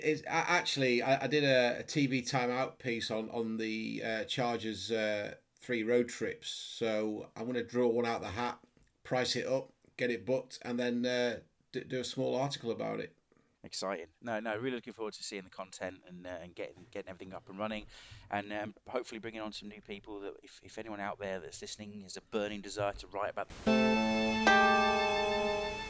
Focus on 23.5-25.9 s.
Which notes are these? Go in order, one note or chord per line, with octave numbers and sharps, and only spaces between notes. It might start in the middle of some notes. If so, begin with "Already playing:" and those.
C3 A3 A4 A5
A2
G#3 G4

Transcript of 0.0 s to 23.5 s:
it is actually I, I did a, a, TV timeout piece on on the uh, Chargers uh, three road trips, so I'm going to draw one out the hat price it up, get it booked, and then uh, do a small article about it. Exciting! No, no, really looking forward to seeing the content and uh, and getting getting everything up and running, and um, hopefully bringing on some new people. That if, if anyone out there that's listening has a burning desire to write about